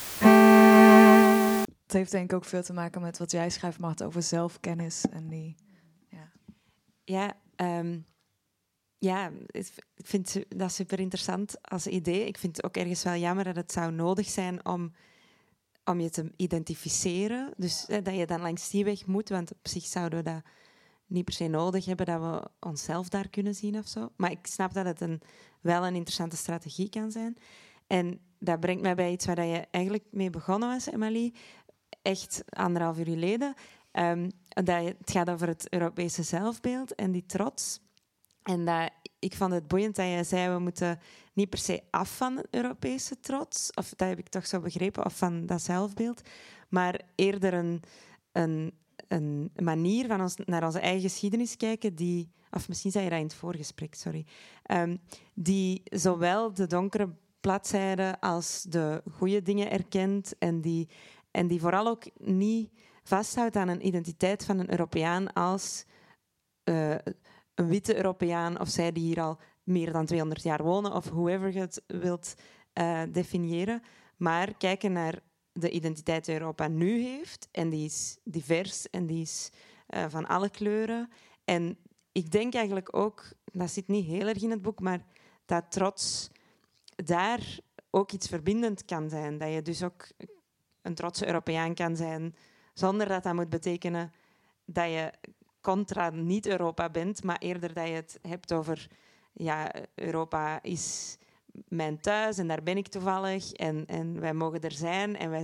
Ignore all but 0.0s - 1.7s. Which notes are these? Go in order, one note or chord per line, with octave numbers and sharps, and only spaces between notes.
A3 G4